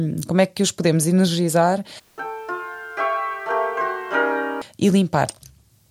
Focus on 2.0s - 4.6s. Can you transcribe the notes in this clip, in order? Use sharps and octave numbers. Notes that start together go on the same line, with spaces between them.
A4 G5
F4
G4 E5 G5 C#6
A3 A#3 G4
F#4 C5
G3 C#4 D#4 A#4